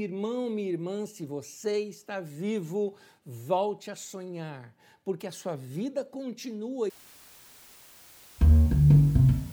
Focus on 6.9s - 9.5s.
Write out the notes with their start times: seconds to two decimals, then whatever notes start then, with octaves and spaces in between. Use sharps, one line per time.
8.41 D#2
8.71 D2
8.90 F#1
9.15 C3
9.29 F2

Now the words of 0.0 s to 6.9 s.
irmão, minha irmã, se você está vivo, volte a sonhar, porque a sua vida continua